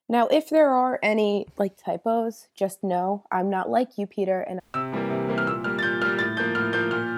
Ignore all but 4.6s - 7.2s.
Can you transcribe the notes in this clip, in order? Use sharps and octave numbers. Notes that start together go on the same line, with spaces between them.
C3 E6
E3 G3 A#3
C3
E3 G3 A#3
F6
A#2 E6
G3 A#3 F6
A6
A#2 G6
G3 A#3 F6
A2 A6
F3 A#3 G6
A2 F6
F3 A#3 G6
A#2 F6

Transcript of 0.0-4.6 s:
Now, if there are any like typos, just know I'm not like you, Peter, and